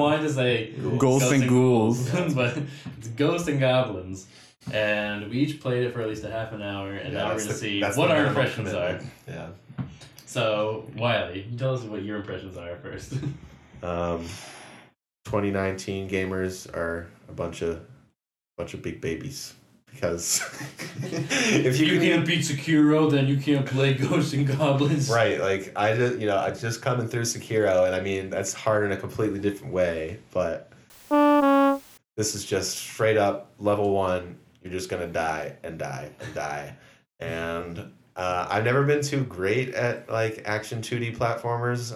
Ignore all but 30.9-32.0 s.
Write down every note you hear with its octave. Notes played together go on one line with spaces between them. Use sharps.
D4
C#4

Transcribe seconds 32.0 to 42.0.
this is just straight up level one. You're just gonna die and die and die, and uh, I've never been too great at like action 2D platformers.